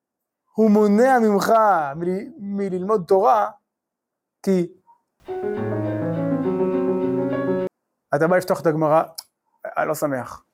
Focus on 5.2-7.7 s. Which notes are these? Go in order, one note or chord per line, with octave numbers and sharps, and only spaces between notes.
F#4
G#3
A2
D#4
C5
E3
C#4
C4
F#3
F#3
C4
F#3
C3
C#4
C#5
F#3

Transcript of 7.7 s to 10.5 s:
אתה בא לפתוח את הגמרא, אני לא שמח.